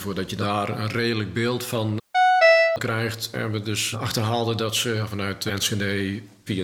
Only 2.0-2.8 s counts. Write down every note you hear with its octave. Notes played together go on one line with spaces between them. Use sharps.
F#5
E5